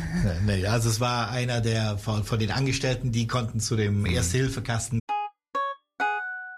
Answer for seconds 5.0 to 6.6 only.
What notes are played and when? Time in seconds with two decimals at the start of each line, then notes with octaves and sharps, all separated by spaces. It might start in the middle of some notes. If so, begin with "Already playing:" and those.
5.09 G#4
5.55 C#5
6.00 G#4 F#5